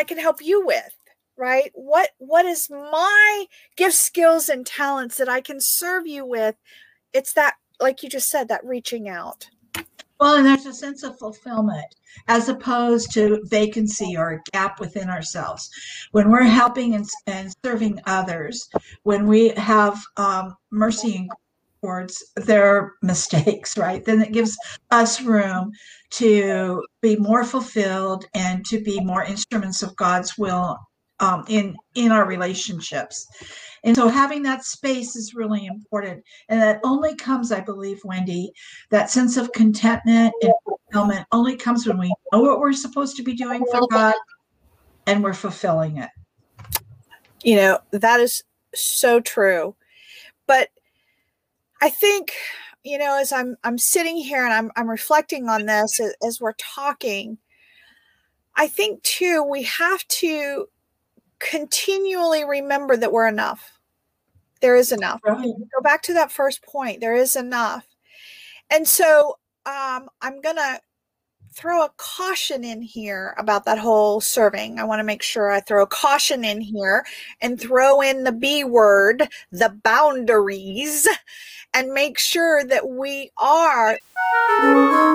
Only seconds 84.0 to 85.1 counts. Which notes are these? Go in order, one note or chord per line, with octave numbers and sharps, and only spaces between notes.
F#5 A#5
A#4
G#4 A4
C#4 B4
C#6 D#6
D#4 C6 E6 G#6